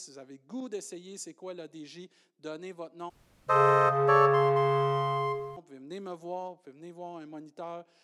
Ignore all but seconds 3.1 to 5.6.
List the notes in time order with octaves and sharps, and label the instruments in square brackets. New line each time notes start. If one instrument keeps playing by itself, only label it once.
[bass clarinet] C#3 [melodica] A4 C5 D#5
[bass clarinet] C#3
[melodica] A4 C#5 D5
C6
C6